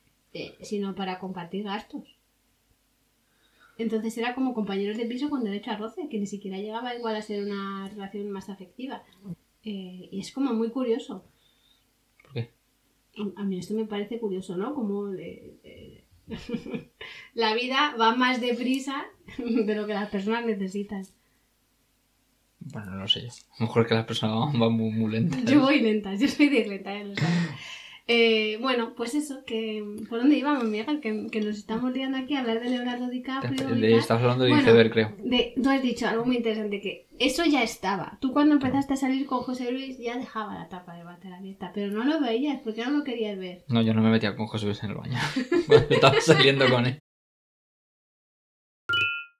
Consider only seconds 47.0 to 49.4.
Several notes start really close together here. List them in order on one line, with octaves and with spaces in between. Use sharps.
F6 F#7 D#7 E7